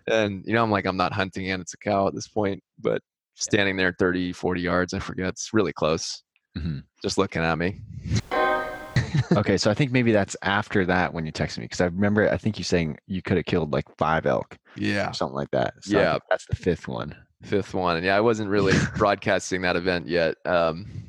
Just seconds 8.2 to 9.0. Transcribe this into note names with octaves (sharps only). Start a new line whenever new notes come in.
F#3 C4 D#4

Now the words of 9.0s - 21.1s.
Okay so i think maybe that's after that when you texted me because i remember i think you saying you could have killed like five elk yeah. something like that so yeah. that's the fifth one. Fifth one and yeah i wasn't really broadcasting that event yet um